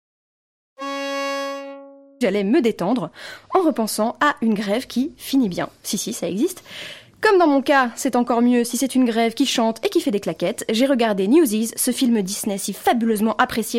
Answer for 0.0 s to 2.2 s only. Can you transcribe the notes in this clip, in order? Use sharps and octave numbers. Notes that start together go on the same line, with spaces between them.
C#4 C#5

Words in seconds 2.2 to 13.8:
j'allais me détendre en repensant à une grève qui finit bien. Si si, ça existe. Comme dans mon cas, c'est encore mieux si c'est une grève qui chante et qui fait des claquettes, j'ai regardé Newsies, ce film Disney si fabuleusement apprécié